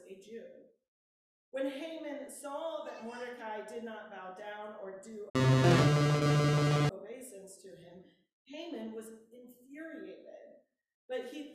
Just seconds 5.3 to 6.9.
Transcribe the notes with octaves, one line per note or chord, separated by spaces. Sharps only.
C3
F3
E3
D3
D3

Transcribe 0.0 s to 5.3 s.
a Jew. When Haman saw that Mordecai did not bow down or do